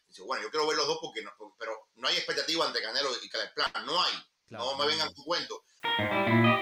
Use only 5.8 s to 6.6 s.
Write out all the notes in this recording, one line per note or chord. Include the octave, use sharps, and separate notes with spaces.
A#4
G#2
G3 E4
A#2 E4
G4 D#5